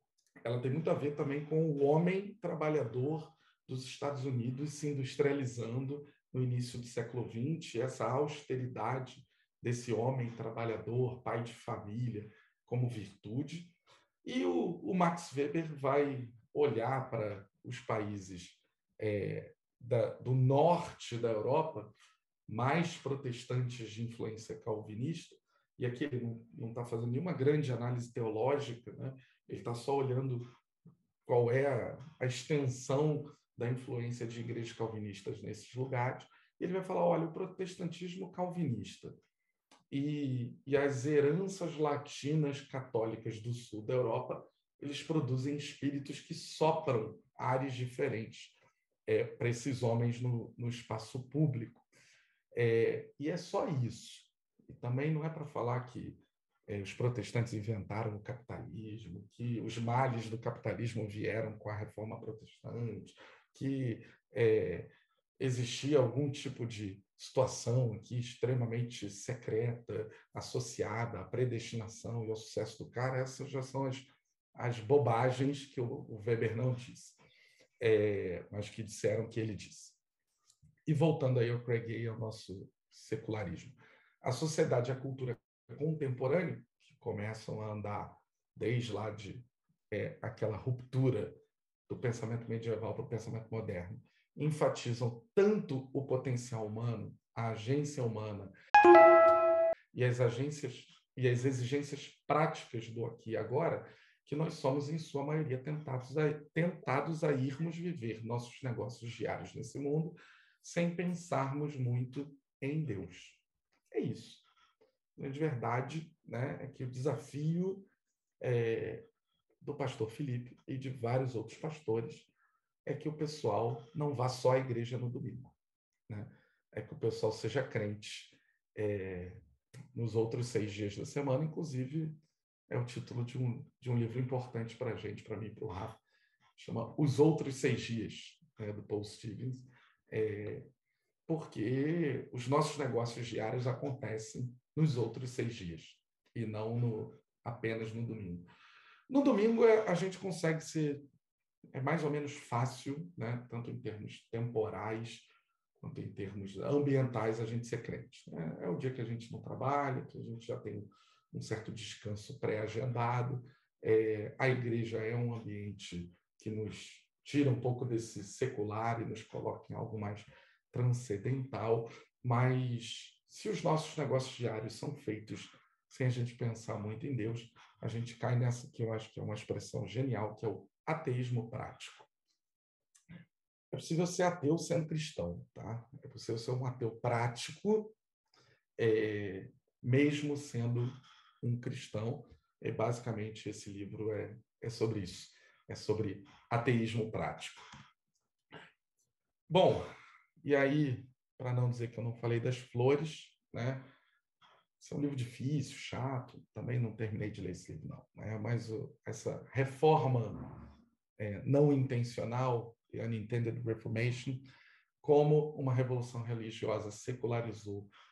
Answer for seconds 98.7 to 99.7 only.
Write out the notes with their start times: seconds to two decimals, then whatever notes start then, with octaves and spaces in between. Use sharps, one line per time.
98.74 G#5
98.85 F4
98.95 E5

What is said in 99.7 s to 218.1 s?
e as agências e as exigências práticas do aqui e agora, que nós somos, em sua maioria, tentados a, tentados a irmos viver nossos negócios diários nesse mundo sem pensarmos muito em Deus. É isso. De verdade, né, é que o desafio é, do pastor Felipe e de vários outros pastores é que o pessoal não vá só à igreja no domingo. Né? É que o pessoal seja crente é, nos outros seis dias da semana, inclusive é o título de um, de um livro importante para a gente, para mim e para o Rafa, chama Os Outros Seis Dias, né, do Paul Stevens, é, porque os nossos negócios diários acontecem nos outros seis dias e não no, apenas no domingo. No domingo a gente consegue ser é mais ou menos fácil, né? tanto em termos temporais quanto em termos ambientais, a gente ser crente. Né? É o dia que a gente não trabalha, que a gente já tem um certo descanso pré-agendado. É, a igreja é um ambiente que nos tira um pouco desse secular e nos coloca em algo mais transcendental, mas se os nossos negócios diários são feitos sem a gente pensar muito em Deus, a gente cai nessa que eu acho que é uma expressão genial, que é o ateísmo prático. É possível ser ateu sendo cristão, tá? É possível ser um ateu prático, é, mesmo sendo um cristão. E basicamente esse livro é, é sobre isso, é sobre ateísmo prático. Bom, e aí, para não dizer que eu não falei das flores, né? Esse é um livro difícil, chato, também não terminei de ler esse livro, não. Né? Mas essa reforma é, não intencional, Unintended Reformation, como uma revolução religiosa secularizou